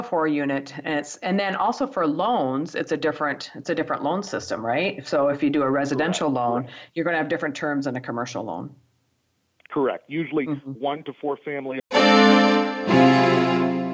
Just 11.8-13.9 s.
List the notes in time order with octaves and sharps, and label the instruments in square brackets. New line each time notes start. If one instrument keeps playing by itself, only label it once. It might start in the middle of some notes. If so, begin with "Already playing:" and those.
[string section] G#3 C4 D4 A4 D5 F5
C3 F#3 E4 F4 G#4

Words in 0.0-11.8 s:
a four unit and it's and then also for loans, it's a different it's a different loan system, right? So if you do a residential Correct. loan, you're going to have different terms than a commercial loan. Correct. Usually Mm-hmm. one to four family